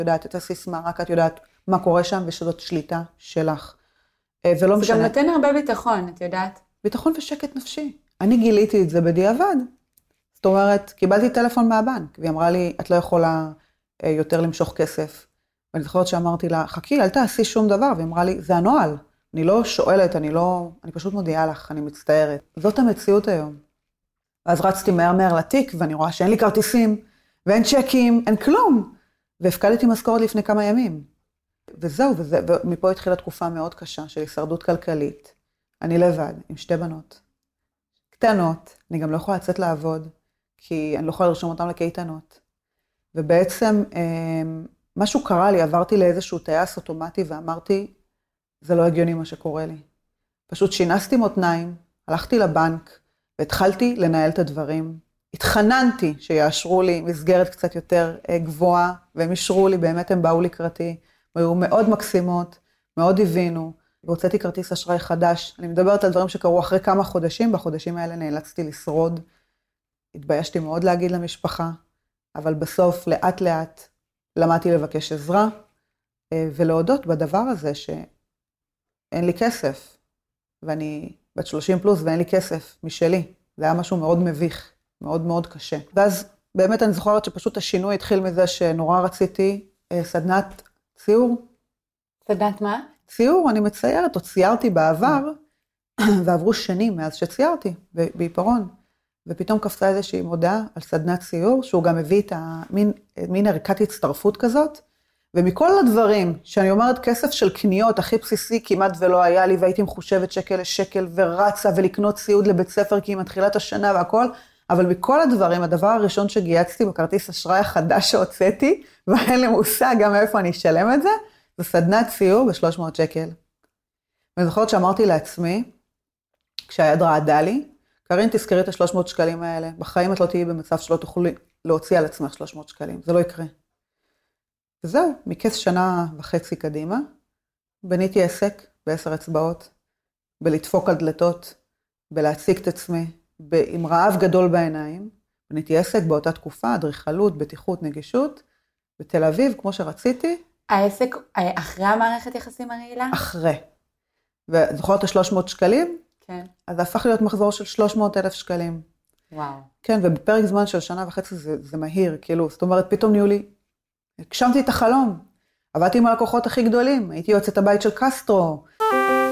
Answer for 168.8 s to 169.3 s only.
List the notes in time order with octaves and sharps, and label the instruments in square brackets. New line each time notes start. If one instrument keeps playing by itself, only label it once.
[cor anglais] A4
[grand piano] C4 [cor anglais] G4
[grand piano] C4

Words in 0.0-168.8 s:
יודעת את הסיסמה, רק את יודעת מה קורה שם, ושזאת שליטה שלך. אה, ולא זה גם משנה, נותן הרבה ביטחון, את יודעת? ביטחון ושקט נפשי. אני גיליתי את זה בדיעבד. זאת אומרת, קיבלתי טלפון מהבנק, והיא אמרה לי, את לא יכולה אה, יותר למשוך כסף. ואני זוכרת שאמרתי לה, חכי, אל תעשי שום דבר, והיא אמרה לי, זה הנוהל. אני לא שואלת, אני לא, אני פשוט מודיעה לך, אני מצטערת. זאת המציאות היום. ואז רצתי מהר מהר לתיק, ואני רואה שאין לי כרטיסים, ואין צ'קים, אין כלום. והפקדתי משכורת לפני כמה ימים. וזהו, וזה, ומפה התחילה תקופה מאוד קשה של הישרדות כלכלית. אני לבד, עם שתי בנות. קטנות, אני גם לא יכולה לצאת לעבוד, כי אני לא יכולה לרשום אותן לקייטנות. ובעצם אמ, משהו קרה לי, עברתי לאיזשהו טייס אוטומטי ואמרתי, זה לא הגיוני מה שקורה לי. פשוט שינסתי מותניים, הלכתי לבנק והתחלתי לנהל את הדברים. התחננתי שיאשרו לי מסגרת קצת יותר אה, גבוהה, והם אישרו לי, באמת הם באו לקראתי, הם היו מאוד מקסימות, מאוד הבינו, והוצאתי כרטיס אשראי חדש. אני מדברת על דברים שקרו אחרי כמה חודשים, בחודשים האלה נאלצתי לשרוד. התביישתי מאוד להגיד למשפחה, אבל בסוף, לאט לאט, למדתי לבקש עזרה אה, ולהודות בדבר הזה שאין לי כסף, ואני בת 30 פלוס ואין לי כסף משלי. זה היה משהו מאוד מביך, מאוד מאוד קשה. ואז באמת אני זוכרת שפשוט השינוי התחיל מזה שנורא רציתי אה, סדנת ציור. סדנת מה? ציור, אני מציירת, או ציירתי בעבר, ועברו שנים מאז שציירתי בעיפרון. ופתאום קפצה איזושהי מודעה על סדנת ציור, שהוא גם הביא את המין, מין ערכת הצטרפות כזאת. ומכל הדברים, שאני אומרת כסף של קניות הכי בסיסי כמעט ולא היה לי, והייתי מחושבת שקל לשקל ורצה ולקנות ציוד לבית ספר כי היא מתחילה את השנה והכל, אבל מכל הדברים, הדבר הראשון שגייצתי בכרטיס אשראי החדש שהוצאתי, ואין לי מושג גם מאיפה אני אשלם את זה, זה סדנת ציור ב-300 שקל. ואני זוכרת שאמרתי לעצמי, כשהיד רעדה לי, קרין, תזכרי את ה-300 שקלים האלה, בחיים את לא תהיי במצב שלא תוכלי להוציא על עצמך 300 שקלים, זה לא יקרה. וזהו, מכס שנה וחצי קדימה, בניתי עסק בעשר אצבעות, בלדפוק על דלתות, בלהציג את עצמי, עם רעב גדול בעיניים. בניתי עסק באותה תקופה, אדריכלות, בטיחות, נגישות, בתל אביב, כמו שרציתי. העסק אחרי המערכת יחסים הרעילה? אחרי. וזוכרת את ה-300 שקלים? כן. אז זה הפך להיות מחזור של 300 אלף שקלים. וואו. כן, ובפרק זמן של שנה וחצי זה, זה מהיר, כאילו, זאת אומרת, פתאום נהיו לי, הגשמתי את החלום. עבדתי עם הלקוחות הכי גדולים, הייתי יועצת הבית של קסטרו,